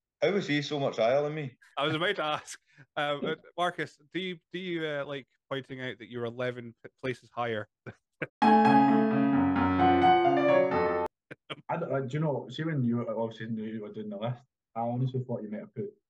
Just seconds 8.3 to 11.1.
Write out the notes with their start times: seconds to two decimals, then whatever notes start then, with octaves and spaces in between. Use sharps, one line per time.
8.42 A3 G#5
8.64 C#3 G#5
8.88 A3
9.11 C#3
9.33 F#2
9.56 F#2
9.78 F3 F#5
10.02 F3 F#5
10.24 C#3 F5
10.37 D5
10.48 F#3 C#5
10.71 F2 A4
10.86 A4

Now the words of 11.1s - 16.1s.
I, don't- uh, do you know, see when you obviously knew you were doing the list, I honestly thought you might have put,